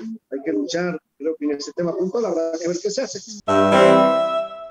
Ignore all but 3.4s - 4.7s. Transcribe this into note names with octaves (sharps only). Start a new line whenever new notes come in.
G2 E5
E3 G3 C4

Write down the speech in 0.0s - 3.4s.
Hay que luchar, creo que en ese tema puntual habrá que ver qué se hace,